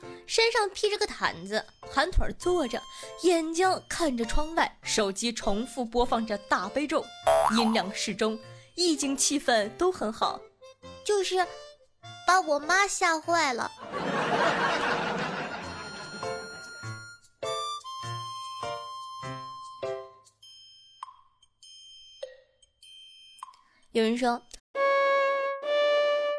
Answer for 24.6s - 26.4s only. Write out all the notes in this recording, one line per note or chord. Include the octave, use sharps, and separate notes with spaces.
C#5
D5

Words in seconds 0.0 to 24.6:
：“身上披着个毯子，盘腿坐着，眼睛看着窗外，手机重复播放着大悲咒，音量适中，意境气氛都很好，就是。”把我妈吓坏了。有人说，